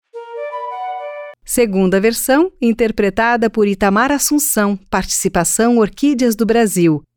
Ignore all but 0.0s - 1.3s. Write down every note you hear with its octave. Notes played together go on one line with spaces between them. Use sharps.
A#4
D5
B5
F#5
D5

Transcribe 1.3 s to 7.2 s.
Segunda versão, interpretada por Itamar Assunção, participação Orquídeas do Brasil.